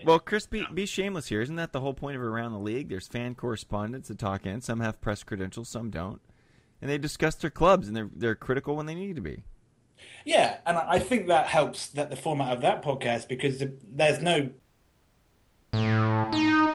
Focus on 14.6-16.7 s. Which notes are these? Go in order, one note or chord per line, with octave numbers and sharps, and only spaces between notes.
A2
D#4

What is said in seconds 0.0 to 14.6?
Well, Chris, be, be shameless here. Isn't that the whole point of around the league? There's fan correspondents that talk in. Some have press credentials, some don't, and they discuss their clubs and they're they're critical when they need to be. Yeah, and I think that helps that the format of that podcast because there's no